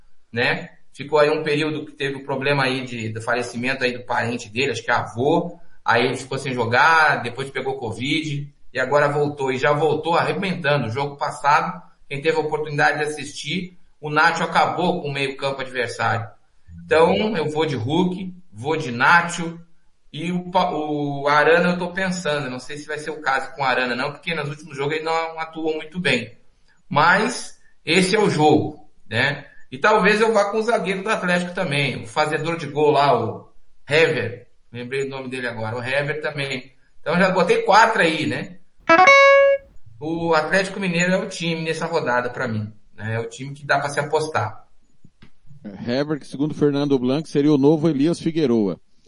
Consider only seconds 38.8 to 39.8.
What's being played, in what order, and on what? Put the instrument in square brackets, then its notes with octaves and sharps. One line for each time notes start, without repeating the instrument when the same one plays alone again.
[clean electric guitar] E4
F#4
C#5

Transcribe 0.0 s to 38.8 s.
né? Ficou aí um período que teve o um problema aí de, do falecimento aí do parente dele, acho que é avô, aí ele ficou sem jogar, depois pegou Covid, e agora voltou, e já voltou arrebentando. O jogo passado, quem teve a oportunidade de assistir, o Nacho acabou com o meio campo adversário. Então, eu vou de Hulk, Nacho, e o, o Arana eu tô pensando, não sei se vai ser o caso com o Arana não, porque nos últimos jogos ele não atuou muito bem. Mas, esse é o jogo, né? E talvez eu vá com o zagueiro do Atlético também, o fazedor de gol lá, o Hever, lembrei o nome dele agora, o Hever também. Então já botei quatro aí, né?